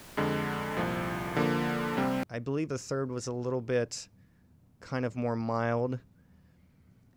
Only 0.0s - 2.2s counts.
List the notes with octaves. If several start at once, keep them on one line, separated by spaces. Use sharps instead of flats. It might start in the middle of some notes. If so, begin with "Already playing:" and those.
F2 D3 G#3
C2 A#2 F3
D3 F3 A#3
C3 G3 C4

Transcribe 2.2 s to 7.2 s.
I believe the third was a little bit kind of more mild.